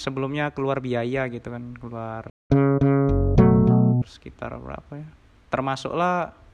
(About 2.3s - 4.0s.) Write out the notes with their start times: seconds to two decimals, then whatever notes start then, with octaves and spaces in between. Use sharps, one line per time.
2.52 C#3
2.81 C#3
3.09 F#1
3.38 B2 F#3 A3
3.67 B2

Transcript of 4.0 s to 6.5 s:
sekitar berapa ya. Termasuklah